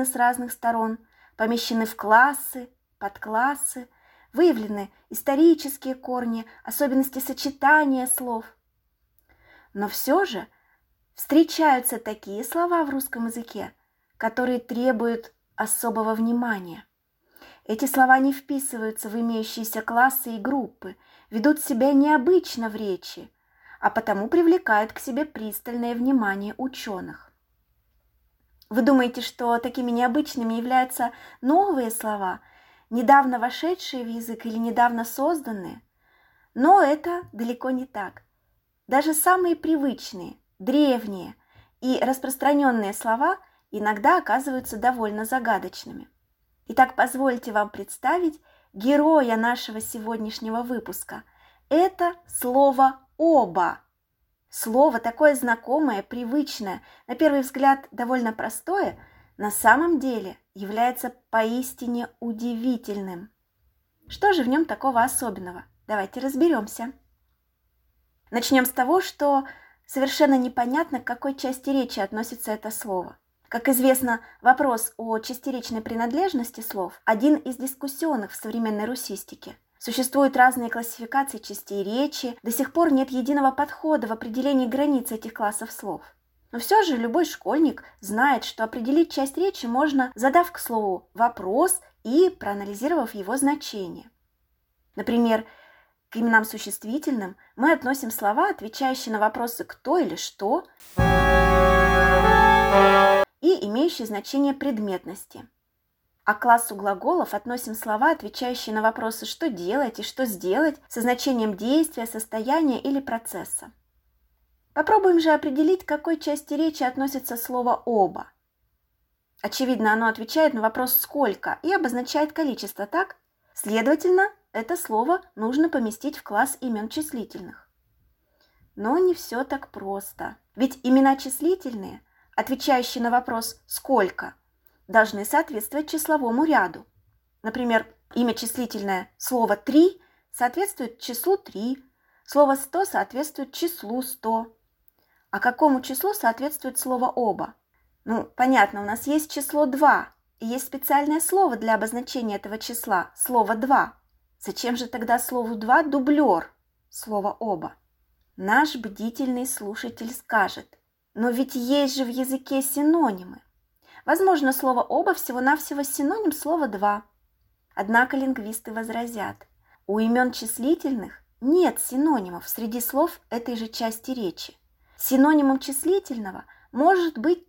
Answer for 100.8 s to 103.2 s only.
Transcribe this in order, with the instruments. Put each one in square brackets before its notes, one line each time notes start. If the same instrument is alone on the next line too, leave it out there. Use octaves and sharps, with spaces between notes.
[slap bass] A1 [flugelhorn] F#3 [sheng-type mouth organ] G4 C#5 G#5
[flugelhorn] A4
G3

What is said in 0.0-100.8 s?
с разных сторон, помещены в классы, подклассы, выявлены исторические корни, особенности сочетания слов– но все же встречаются такие слова в русском языке, которые требуют особого внимания. Эти слова не вписываются в имеющиеся классы и группы, ведут себя необычно в речи, а потому привлекают к себе пристальное внимание ученых. Вы думаете, что такими необычными являются новые слова, недавно вошедшие в язык или недавно созданные? Но это далеко не так. Даже самые привычные, древние и распространенные слова иногда оказываются довольно загадочными. Итак, позвольте вам представить героя нашего сегодняшнего выпуска. Это слово «оба». Слово такое знакомое, привычное, на первый взгляд довольно простое, на самом деле является поистине удивительным. Что же в нем такого особенного? Давайте разберемся. Начнем с того, что совершенно непонятно, к какой части речи относится это слово. Как известно, вопрос о частиречной принадлежности слов– один из дискуссионных в современной русистике. Существуют разные классификации частей речи, до сих пор нет единого подхода в определении границ этих классов слов. Но все же любой школьник знает, что определить часть речи можно, задав к слову вопрос и проанализировав его значение. Например, к именам существительным мы относим слова, отвечающие на вопросы «кто» или «что»